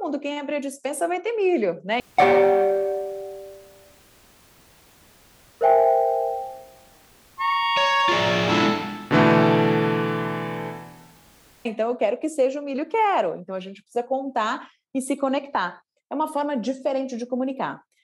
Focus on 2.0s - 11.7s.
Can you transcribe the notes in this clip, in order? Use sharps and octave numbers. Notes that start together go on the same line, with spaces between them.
G4 C#5 D5 F#5
A#4 C5 E5 G5 G#5
A#5 C#6
C#5
F4 G#4 D5
G#3 D4 E4 A4
B2 D3 E3 A3